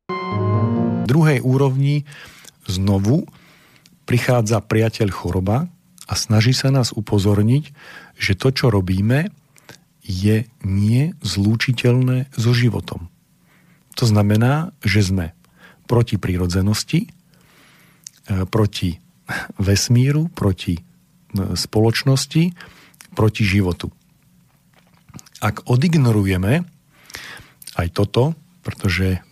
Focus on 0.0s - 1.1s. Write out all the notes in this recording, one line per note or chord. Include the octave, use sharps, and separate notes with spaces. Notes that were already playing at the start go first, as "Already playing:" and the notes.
F#3 C6
G#2
A#2
F3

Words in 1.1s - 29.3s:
druhej úrovni znovu prichádza priateľ choroba a snaží sa nás upozorniť, že to, čo robíme, je nie zlúčiteľné so životom. To znamená, že sme proti prírodzenosti, e, proti vesmíru, proti e, spoločnosti, proti životu. Ak odignorujeme aj toto, pretože